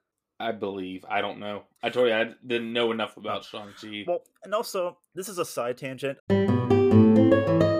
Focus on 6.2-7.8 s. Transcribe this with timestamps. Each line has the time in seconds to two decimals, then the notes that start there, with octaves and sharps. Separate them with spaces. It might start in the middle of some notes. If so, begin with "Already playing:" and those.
6.30 G3
6.48 B2
6.70 G4
6.91 A2
7.16 C4
7.31 C#5
7.47 E3
7.61 D#5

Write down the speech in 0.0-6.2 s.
I believe. I don't know. I told you I didn't know enough about Shang-Chi. Well, and also this is a side tangent.